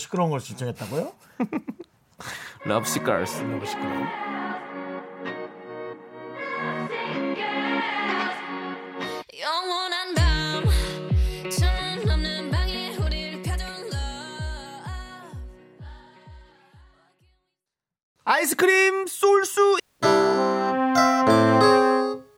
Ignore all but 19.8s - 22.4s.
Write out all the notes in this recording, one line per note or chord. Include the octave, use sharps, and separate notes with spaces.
C2 G3 D4 E4
C4
E5 F5
A2 D6
G#4 C#5